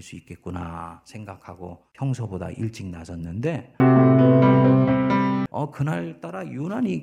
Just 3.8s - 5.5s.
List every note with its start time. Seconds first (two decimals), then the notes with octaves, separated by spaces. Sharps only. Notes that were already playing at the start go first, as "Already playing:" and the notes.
Already playing: C3 A3 F#4
3.96 A2
4.19 B3
4.42 G3
4.64 C4
4.87 C3
5.10 G3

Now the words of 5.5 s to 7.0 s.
어, 그날따라 유난히